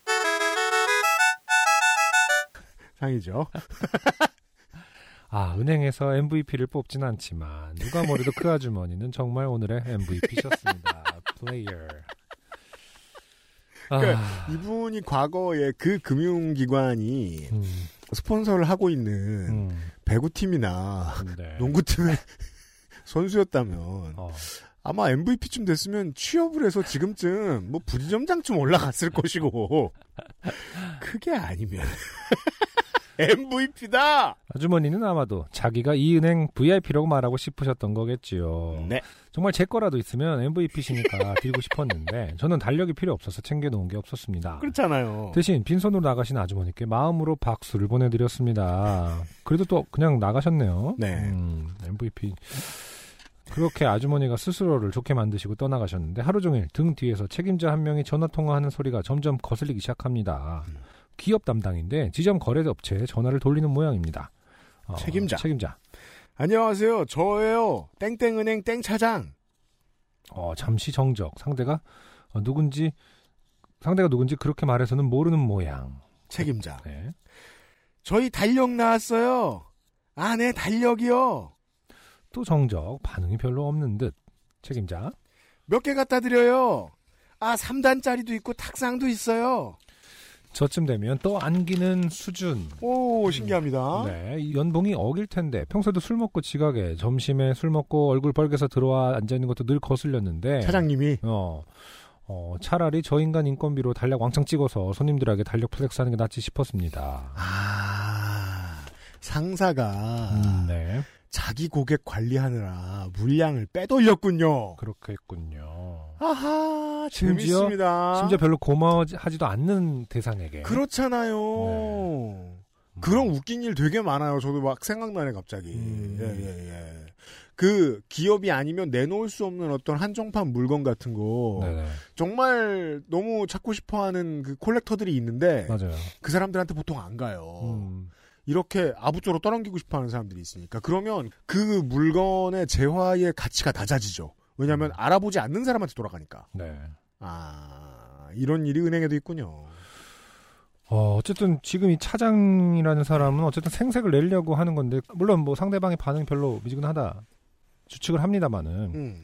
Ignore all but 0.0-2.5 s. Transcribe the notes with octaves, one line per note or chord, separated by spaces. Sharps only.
F#4 A4
A4
E4 G#4
E4 G#4
G#4
F#4 A4
F#4 A4
G#4 B4
E5 G#5
F#5 A5
F#5 A5
E5 G#5
F#5 A5
E5 G#5
F#5 A5
D5 F#5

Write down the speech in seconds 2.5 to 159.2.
상이죠. 아, 은행에서 MVP를 뽑진 않지만 누가 뭐래도 그 아주머니는 정말 오늘의 MVP셨습니다. 플레이어. 아, 그러니까 이분이 과거에 그 금융기관이 음, 스폰서를 하고 있는 음, 배구팀이나 네. 농구팀의 선수였다면 어, 아마 MVP쯤 됐으면 취업을 해서 지금쯤 뭐 부지점장쯤 올라갔을 것이고 그게 아니면 MVP다. 아주머니는 아마도 자기가 이 은행 VIP라고 말하고 싶으셨던 거겠지요. 네. 정말 제 거라도 있으면 MVP시니까 드리고 싶었는데 저는 달력이 필요 없어서 챙겨놓은 게 없었습니다. 그렇잖아요. 대신 빈손으로 나가신 아주머니께 마음으로 박수를 보내드렸습니다. 그래도 또 그냥 나가셨네요. 네. 음, MVP. 그렇게 아주머니가 스스로를 좋게 만드시고 떠나가셨는데 하루 종일 등 뒤에서 책임자 한 명이 전화 통화하는 소리가 점점 거슬리기 시작합니다. 기업 담당인데 지점 거래 업체에 전화를 돌리는 모양입니다. 어, 책임자. 책임자. 안녕하세요. 저예요. 땡땡은행 땡차장. 어, 잠시 정적. 상대가 어, 누군지 상대가 누군지 그렇게 말해서는 모르는 모양. 책임자. 네. 저희 달력 나왔어요. 아, 네, 달력이요. 또 정적. 반응이 별로 없는 듯. 책임자. 몇 개 갖다 드려요. 아, 3단짜리도 있고 탁상도 있어요. 저쯤 되면 또 안기는 수준. 오, 신기합니다. 네, 이 연봉이 억일 텐데 평소에도 술 먹고 지각에 점심에 술 먹고 얼굴 벌게서 들어와 앉아 있는 것도 늘 거슬렸는데 차장님이 어, 어 차라리 저 인간 인건비로 달력 왕창 찍어서 손님들에게 달력 flex 하는 게 낫지 싶었습니다. 아, 상사가 음, 네, 자기 고객 관리하느라 물량을 빼돌렸군요. 그렇겠군요. 아하, 재밌습니다. 심지어 별로 고마워하지도 않는 대상에게. 그렇잖아요. 음. 그런 웃긴 일 되게 많아요. 저도 막 생각나네 갑자기. 음. 예, 예, 예. 그 기업이 아니면 내놓을 수 없는 어떤 한정판 물건 같은 거 네네, 정말 너무 찾고 싶어하는 그 콜렉터들이 있는데 맞아요. 그 사람들한테 보통 안 가요. 음, 이렇게 아부쪼로 떠넘기고 싶어하는 사람들이 있으니까 그러면 그 물건의 재화의 가치가 낮아지죠. 왜냐하면 알아보지 않는 사람한테 돌아가니까. 네. 아 이런 일이 은행에도 있군요. 어, 어쨌든 지금 이 차장이라는 사람은 어쨌든 생색을 내려고 하는 건데, 물론 뭐 상대방의 반응이 별로 미지근하다 추측을 합니다만은, 음.